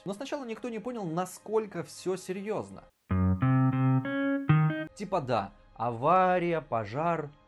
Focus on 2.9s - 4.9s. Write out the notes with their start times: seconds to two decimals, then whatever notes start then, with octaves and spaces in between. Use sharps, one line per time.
3.11 F#2
3.42 C3
3.73 C3
4.05 C#4
4.49 D#3
4.70 D#4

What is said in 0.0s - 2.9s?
Но сначала никто не понял, насколько все серьезно.